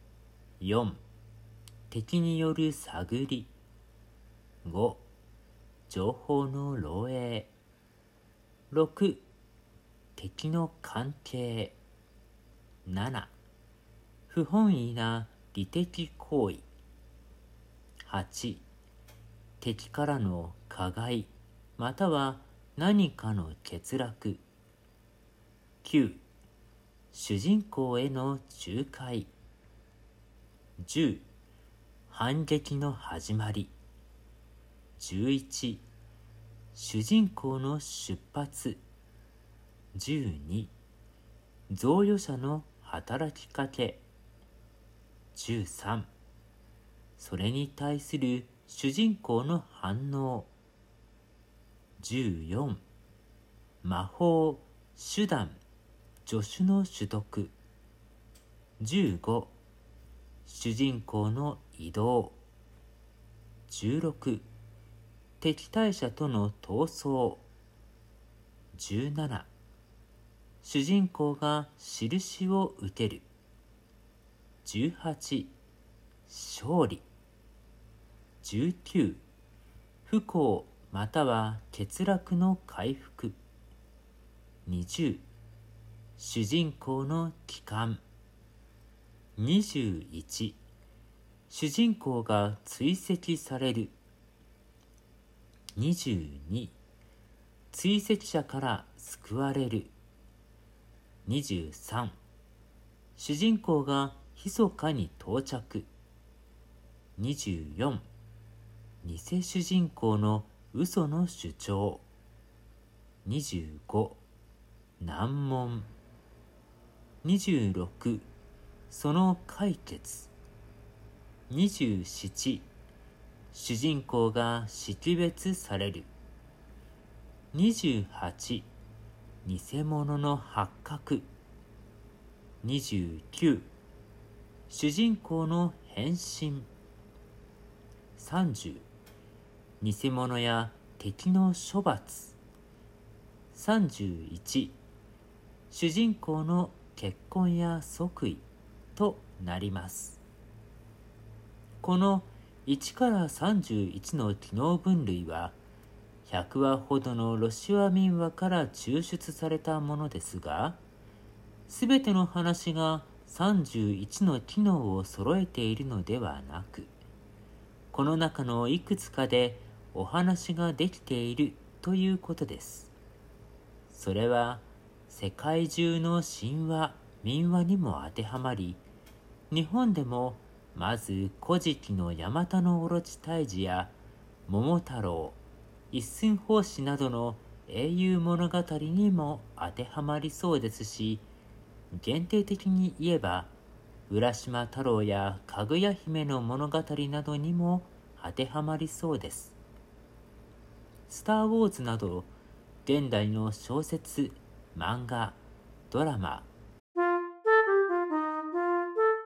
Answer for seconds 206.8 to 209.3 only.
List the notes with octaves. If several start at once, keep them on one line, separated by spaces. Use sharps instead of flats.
F4
A4
G4
F4
D#4
F4
A4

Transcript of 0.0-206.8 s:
4敵による探り5情報の漏洩。6敵の関係。7不本意な利的行為。8敵からの加害。または何かの欠落。9主人公への仲介。10反撃の始まり。11主人公の出発。12贈与者の働きかけ。13それに対する主人公の反応。14魔法手段。助手の取得。15主人公の移動。16敵対者との闘争。17主人公が印を受ける。18勝利。19不幸または欠落の回復。20主人公の帰還。21主人公が追跡される。22追跡者から救われる。23主人公が密かに到着。24偽主人公の嘘の主張。25難問。26その解決。27主人公が識別される。28偽物の発覚。29主人公の変身。30偽物や敵の処罰。31主人公の結婚や即位となります。この 1から31の機能分類は 100話ほどのロシア民話から抽出されたものですが、すべての話が31の機能を揃えているのではなく、この中のいくつかでお話ができているということです。それは、世界中の神話民話にも当てはまり日本でもまず「古事記」の「ヤマタノオロチ退治」や「桃太郎」「一寸法師」などの英雄物語にも当てはまりそうですし限定的に言えば浦島太郎やかぐや姫の物語などにも当てはまりそうです。スター・ウォーズなど現代の小説漫画、ドラマ、